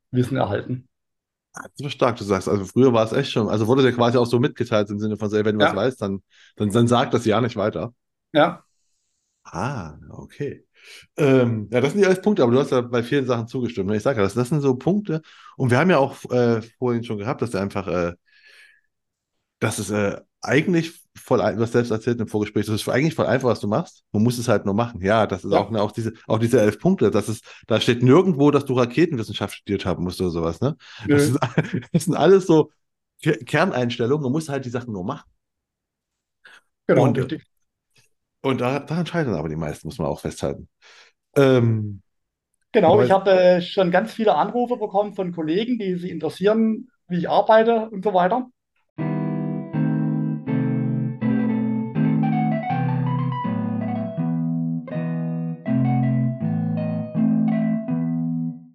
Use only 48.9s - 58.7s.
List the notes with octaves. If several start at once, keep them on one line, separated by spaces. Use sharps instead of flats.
D#3 G3 B3 E4
D#3 A3 C4
C3 D#3 A3 C4 A4
B2 A3 C4 B4
G4
B4
A4
D#3 A3 C4 G4
A4
G5
F#5
E5
F#5
C3 E3 B3 G5
A5
B5
C6
B5
A2 F#3 B3
E5
F#5
E5
E3 B3
C5
E3 B3 D#5
C3 E3 A3 C4 E5
F#5
E5
A2 E3 B3
D#5
E3 A3 C4
F#5
E5
E3 B3